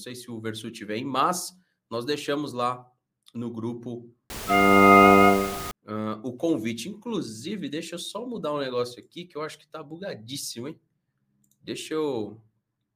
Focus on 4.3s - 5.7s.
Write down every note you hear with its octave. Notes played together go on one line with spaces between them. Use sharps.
G2 F5 D#6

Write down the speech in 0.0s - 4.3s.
sei se o Versuti vem, mas nós deixamos lá no grupo